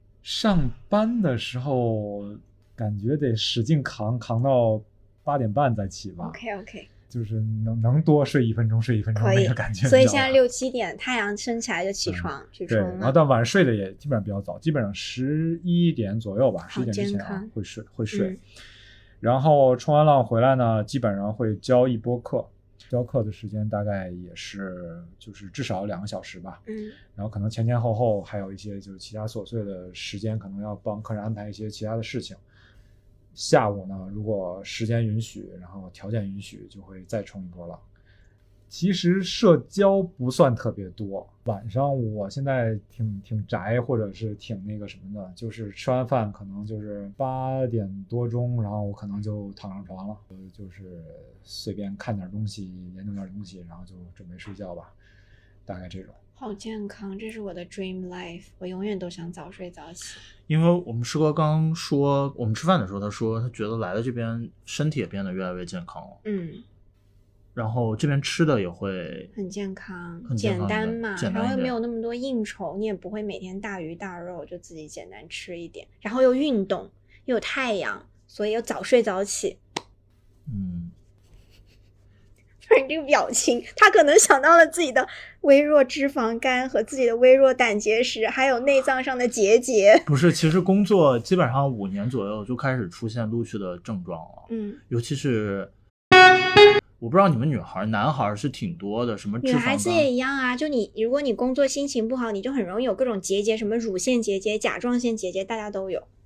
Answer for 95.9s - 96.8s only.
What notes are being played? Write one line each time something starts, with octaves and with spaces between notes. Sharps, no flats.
F#4
G#4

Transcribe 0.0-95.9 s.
上班的时候感觉得使劲扛，扛到八点半再起吧。OK OK，就是能能多睡一分钟睡一分钟那个感觉。所以现在六七点太阳升起来就起床、去对，冲了。然后但晚上睡的也基本上比较早，基本上十一点左右吧，十好一点之前啊会睡会睡。嗯然后冲完浪回来呢，基本上会教一波课，教课的时间大概也是就是至少两个小时吧。嗯然后可能前前后后还有一些就是其他琐碎的时间，可能要帮客人安排一些其他的事情。下午呢，如果时间允许，然后条件允许，就会再冲一波浪。其实社交不算特别多，晚上我现在挺挺宅，或者是挺那个什么的，就是吃完饭可能就是八点多钟，然后我可能就躺上床了，呃就是随便看点东西，研究点东西，然后就准备睡觉吧，大概这种。好健康，这是我的 dream life，我永远都想早睡早起。因为我们师哥刚说，我们吃饭的时候他说，他觉得来了这边身体也变得越来越健康了，嗯，然后这边吃的也会很健康，简单嘛，单然后又没有那么多应酬，你也不会每天大鱼大肉，就自己简单吃一点，然后又运动，又有太阳，所以又早睡早起。嗯，不然这个表情，他可能想到了自己的微弱脂肪肝和自己的微弱胆结石，还有内脏上的结节。不是，其实工作基本上五年左右就开始出现陆续的症状了，嗯，尤其是